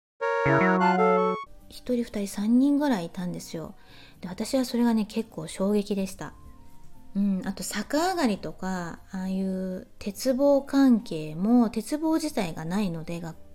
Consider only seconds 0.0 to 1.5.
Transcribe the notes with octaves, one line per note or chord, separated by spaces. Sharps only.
A#4 C#5
C#3 E4
F#3
F4 F5 A5 F#6
A4 F5
C#6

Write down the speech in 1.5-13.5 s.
1人2人3人ぐらいいたんですよ。で私はそれがね結構衝撃でした。うん、あと逆上がりとかああいう鉄棒関係も鉄棒自体がないので学